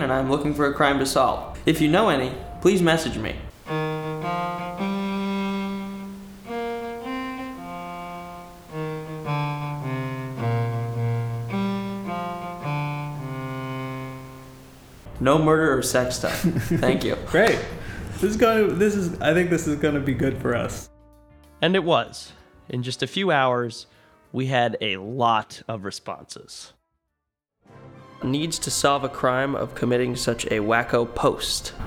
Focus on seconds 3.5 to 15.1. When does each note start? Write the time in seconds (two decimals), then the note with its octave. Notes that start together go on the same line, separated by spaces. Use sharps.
3.67 D#3
4.22 F3
4.78 G3
6.46 A#3
7.02 C4
7.58 F3
8.70 D#3
9.25 D3
9.82 C3
10.37 A#2
10.94 A#2
11.50 G3
12.06 F3
12.61 D3
13.17 C3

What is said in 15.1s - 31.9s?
No murder or sex stuff. Thank you. "Great, this is going. to This is. I think this is going to be good for us." And it was. In just a few hours, we had a lot of responses. Needs to solve a crime of committing such a wacko post.